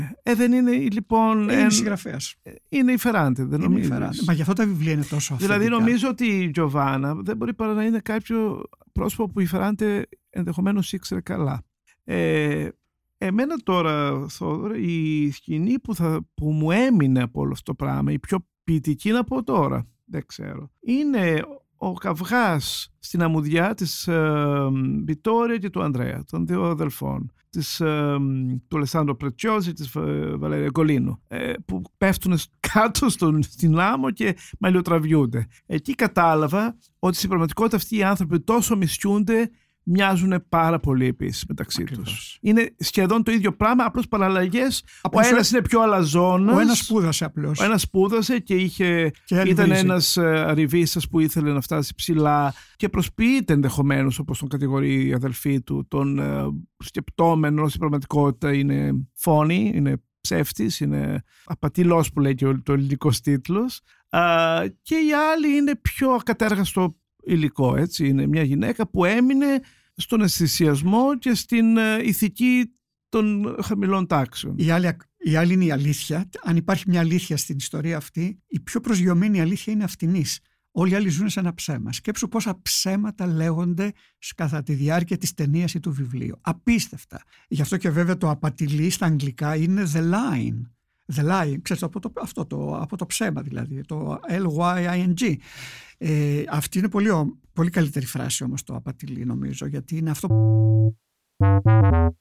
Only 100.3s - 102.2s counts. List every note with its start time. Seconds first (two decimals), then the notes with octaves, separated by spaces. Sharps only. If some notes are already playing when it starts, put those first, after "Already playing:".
Already playing: A2
101.41 G2
101.65 A2
101.81 G2
101.90 E2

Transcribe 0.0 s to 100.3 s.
Ναι. Ε, δεν είναι λοιπόν... Είναι εν- συγγραφέας. είναι η Φεράντε, δεν Είναι νομίζεις. Φεράντε. Μα γι' αυτό τα βιβλία είναι τόσο αυθεντικά. Δηλαδή νομίζω ότι η Τζοβάνα δεν μπορεί παρά να είναι κάποιο πρόσωπο που η Φεράντε ενδεχομένως ήξερε καλά. Ε, εμένα τώρα, Θόδωρα, η σκηνή που, θα, που μου έμεινε από όλο αυτό το πράγμα, η πιο ποιητική να πω τώρα, δεν ξέρω, είναι ο καυγάς στην αμμουδιά της ε, Βιτόρια και του Ανδρέα, των δύο αδελφών, της, ε, του Αλεσάνδρο Πρετσιόζη, της ε, Βαλέρια Γκολίνου, ε, που πέφτουν κάτω στον, στην άμμο και μαλλιοτραβιούνται. Εκεί κατάλαβα ότι στην πραγματικότητα αυτοί οι άνθρωποι τόσο μισιούνται μοιάζουν πάρα πολύ επίσης μεταξύ Ακριβώς. τους. Είναι σχεδόν το ίδιο πράγμα, απλώς παραλλαγές. Ο Απλώς ένας είναι πιο αλαζόνας. Ο ένας σπούδασε απλώς. Ο ένας σπούδασε και είχε, Και άλλη ήταν βρίζει. ένας ε, αριβίστας που ήθελε να φτάσει ψηλά και προσποιείται ενδεχομένως όπως τον κατηγορεί η αδελφή του τον ε, σκεπτόμενο στην πραγματικότητα είναι φόνη, είναι ψεύτης, είναι απατηλός που λέει και ο, το ελληνικός τίτλος Α, και η άλλη είναι πιο ακατέργαστο υλικό έτσι είναι μια γυναίκα που έμεινε στον αισθησιασμό και στην ε, ηθική των χαμηλών τάξεων. Η άλλη, η άλλη είναι η αλήθεια. Αν υπάρχει μια αλήθεια στην ιστορία αυτή, η πιο προσγειωμένη αλήθεια είναι αυτινής. Όλοι οι άλλοι ζουν σε ένα ψέμα. Σκέψου πόσα ψέματα λέγονται κατά τη διάρκεια της ταινίας ή του βιβλίου. Απίστευτα. Γι' αυτό και βέβαια το απατηλή στα αγγλικά είναι the line. The lie, ξέρεις, από το, αυτό το, από το ψέμα δηλαδή, το L-Y-I-N-G. Ε, αυτή είναι πολύ, ο- πολύ καλύτερη φράση όμως το απατηλή νομίζω, γιατί είναι αυτό